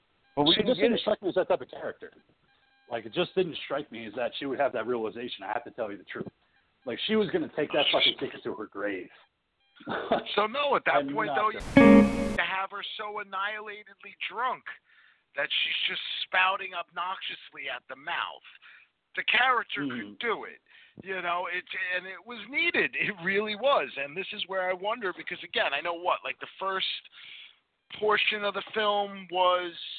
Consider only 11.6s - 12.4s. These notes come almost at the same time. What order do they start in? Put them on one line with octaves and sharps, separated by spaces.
C#4 A#3 G#3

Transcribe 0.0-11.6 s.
But we she didn't just didn't it. strike me as that type of character. Like it just didn't strike me as that she would have that realization. I have to tell you the truth. Like she was going to take that fucking ticket to her grave. So no, at that I'm point not though, sure.